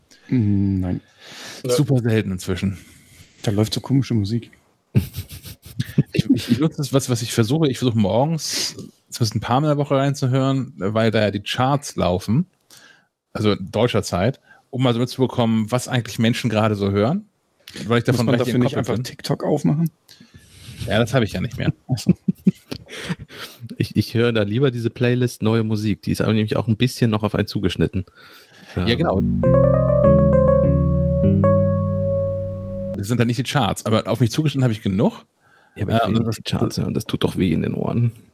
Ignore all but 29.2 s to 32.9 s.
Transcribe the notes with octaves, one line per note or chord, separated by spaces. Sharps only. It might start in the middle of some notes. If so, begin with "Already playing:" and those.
Already playing: E2 C#3 F#3 A#3
C2 C3 F3 C5
C#5
D5
D#5
D5
D#2 C#3 E3 G#3 C#5
C#5
C5
C#5
D#2 C#3 F3
G2 D#3 G3
C#5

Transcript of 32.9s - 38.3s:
Das sind dann nicht die Charts. Aber auf mich zugeschnitten habe ich genug. Ja, aber ja, das, die Charts hören, das tut doch weh in den Ohren.